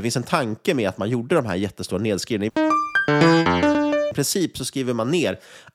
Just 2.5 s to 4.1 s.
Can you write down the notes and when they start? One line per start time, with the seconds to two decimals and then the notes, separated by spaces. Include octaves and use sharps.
2.56 D#4
2.70 D6
2.95 G6
3.08 D3
3.21 E3
3.46 F2
3.63 D4
3.75 D4
3.92 D5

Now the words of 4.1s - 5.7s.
I princip så skriver man ner